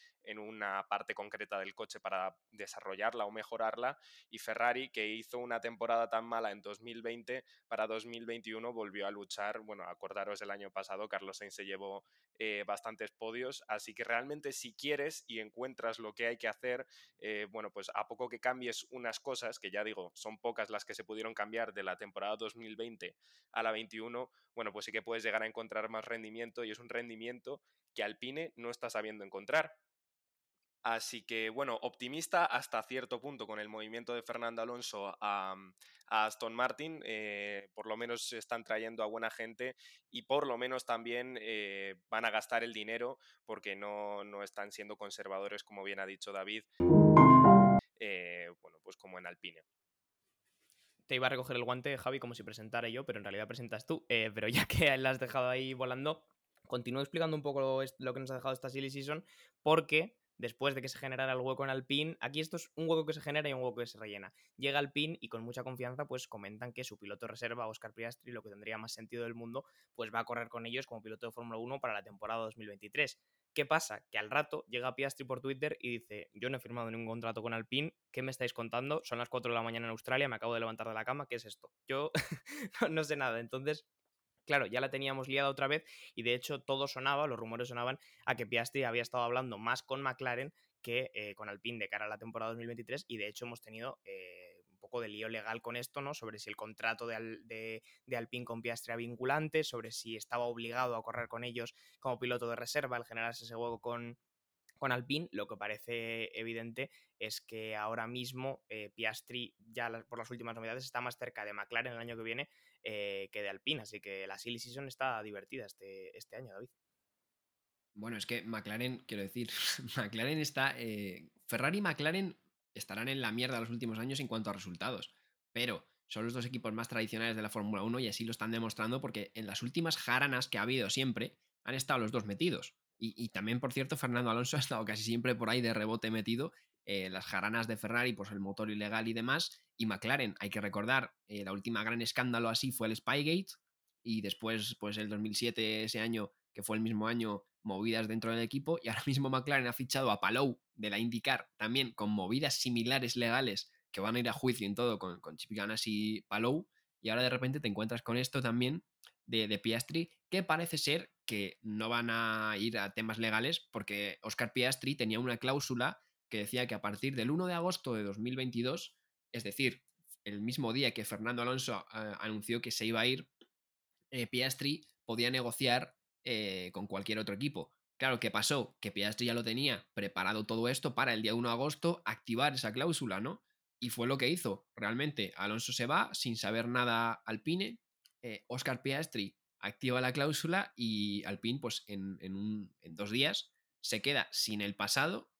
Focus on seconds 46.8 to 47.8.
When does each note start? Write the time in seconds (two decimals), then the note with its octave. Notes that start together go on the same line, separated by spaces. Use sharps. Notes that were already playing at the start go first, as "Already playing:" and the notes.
Already playing: F2
46.89 D#3 G#3
47.17 C3 C6
47.44 G3 F5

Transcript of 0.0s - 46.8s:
en una parte concreta del coche para desarrollarla o mejorarla y Ferrari que hizo una temporada tan mala en 2020 para 2021 volvió a luchar, bueno, acordaros el año pasado Carlos Sainz se llevó eh, bastantes podios, así que realmente si quieres y encuentras lo que hay que hacer, eh, bueno, pues a poco que cambies unas cosas, que ya digo, son pocas las que se pudieron cambiar de la temporada 2020 a la 21, bueno, pues sí que puedes llegar a encontrar más rendimiento y es un rendimiento que Alpine no está sabiendo encontrar Así que, bueno, optimista hasta cierto punto con el movimiento de Fernando Alonso a, Aston Martin. Eh, por lo menos están trayendo a buena gente y por lo menos también eh, van a gastar el dinero porque no, no, están siendo conservadores, como bien ha dicho David,